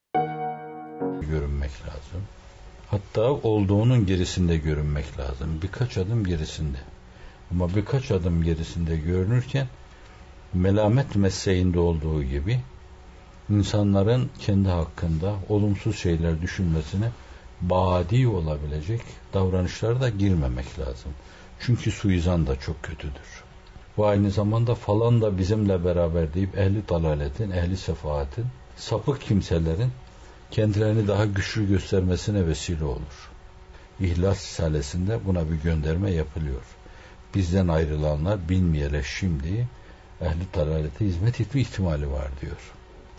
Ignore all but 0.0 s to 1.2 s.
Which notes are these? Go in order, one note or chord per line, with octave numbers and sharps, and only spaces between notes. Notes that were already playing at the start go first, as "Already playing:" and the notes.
D#3 A#3 F#5
C#3 F#3 A#3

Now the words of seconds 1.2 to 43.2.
görünmek lazım. Hatta olduğunun gerisinde görünmek lazım. Birkaç adım gerisinde. Ama birkaç adım gerisinde görünürken melamet mesleğinde olduğu gibi insanların kendi hakkında olumsuz şeyler düşünmesine badi olabilecek davranışlara da girmemek lazım. Çünkü suizan da çok kötüdür. Ve aynı zamanda falan da bizimle beraber deyip ehli dalaletin, ehli sefaatin, sapık kimselerin kendilerini daha güçlü göstermesine vesile olur. İhlas Risalesi'nde buna bir gönderme yapılıyor. Bizden ayrılanlar bilmeyerek şimdi ehli dalalete hizmet etme ihtimali var diyor.